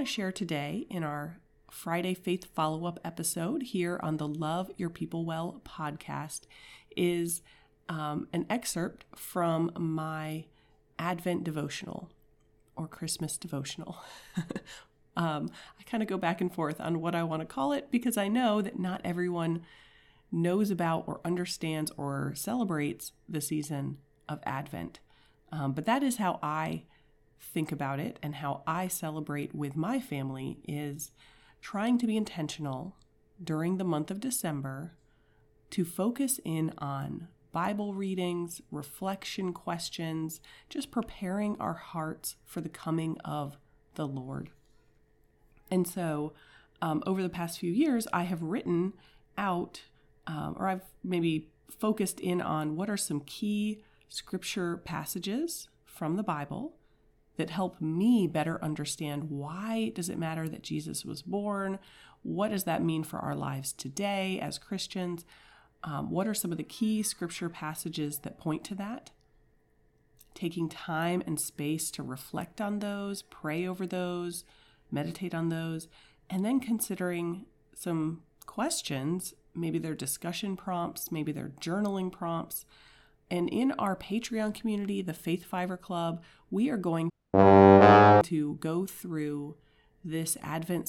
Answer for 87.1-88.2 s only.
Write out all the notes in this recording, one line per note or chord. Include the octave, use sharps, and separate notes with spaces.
G2
G#2